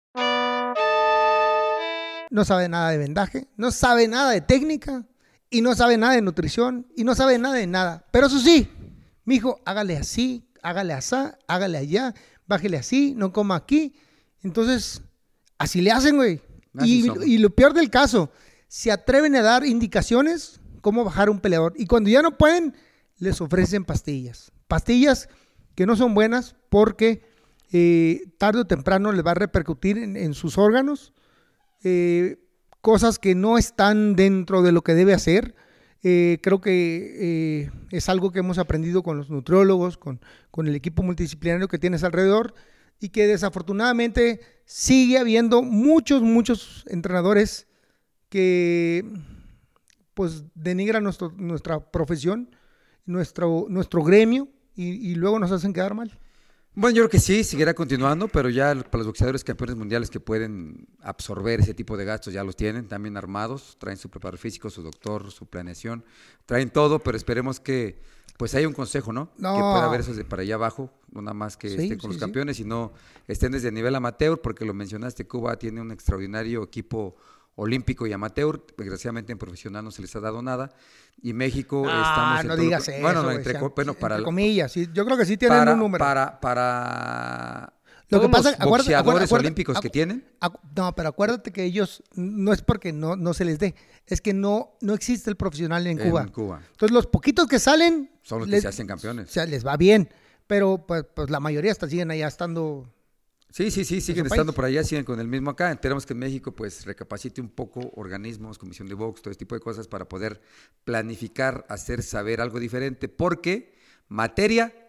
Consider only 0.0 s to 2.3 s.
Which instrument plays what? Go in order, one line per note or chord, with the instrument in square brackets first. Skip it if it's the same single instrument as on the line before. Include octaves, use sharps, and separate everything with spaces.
[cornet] B3 [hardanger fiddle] D5
[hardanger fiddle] A4 A5 [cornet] D#5
[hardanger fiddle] E4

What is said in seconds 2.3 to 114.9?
no sabe nada de vendaje, no sabe nada de técnica y no sabe nada de nutrición y no sabe nada de nada. Pero eso sí, mi hijo, hágale así, hágale así, hágale allá, bájele así, no coma aquí. Entonces, así le hacen, güey. Y, y lo peor del caso, se atreven a dar indicaciones cómo bajar un peleador. Y cuando ya no pueden, les ofrecen pastillas. Pastillas que no son buenas porque eh, tarde o temprano le va a repercutir en, sus órganos, eh, cosas que no están dentro de lo que debe hacer. Eh, creo que eh, es algo que hemos aprendido con los nutriólogos, con, el equipo multidisciplinario que tienes alrededor y que desafortunadamente sigue habiendo muchos, muchos entrenadores que pues denigran nuestra profesión, nuestro, nuestro gremio y, y luego nos hacen quedar mal. Bueno, yo creo que sí, seguirá continuando, pero ya para los boxeadores campeones mundiales que pueden absorber ese tipo de gastos ya los tienen, también armados, traen su preparador físico, su doctor, su planeación, traen todo, pero esperemos que pues haya un consejo, ¿no? No. Que pueda haber eso de para allá abajo, no nada más que Sí, estén con sí, los sí. campeones, sino estén desde el nivel amateur, porque lo mencionaste, Cuba tiene un extraordinario equipo olímpico y amateur, desgraciadamente en profesional no se les ha dado nada, y México Ah, estamos... en no lo digas eso. Bueno, no, entre, co- bueno, para... entre comillas, sí, yo creo que sí tienen para, un número. Para, para Lo que todos pasa- los acuérdate- boxeadores acuérdate- olímpicos que tienen. Acu- No, pero acuérdate que ellos, no es porque no, no se les dé, es que no, no existe el profesional en En Cuba. Cuba. Entonces los poquitos que salen, Son los que se hacen campeones. o sea, les va bien, pero pues, pues la mayoría hasta siguen allá estando... Sí, sí, sí, siguen estando país. por allá, siguen con el mismo acá. Esperemos que en México pues recapacite un poco organismos, comisión de box, todo este tipo de cosas para poder planificar, hacer saber algo diferente, porque materia